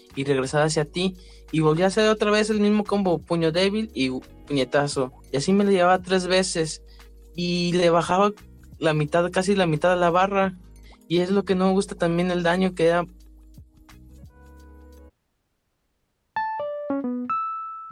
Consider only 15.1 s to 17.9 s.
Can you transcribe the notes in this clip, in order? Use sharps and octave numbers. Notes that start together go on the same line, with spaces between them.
A5
D5
C#4
B3
E6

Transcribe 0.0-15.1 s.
y regresara hacia ti y volvía a hacer otra vez el mismo combo, puño débil y puñetazo. Y así me lo llevaba tres veces y le bajaba la mitad, casi la mitad de la barra y es lo que no me gusta también el daño que da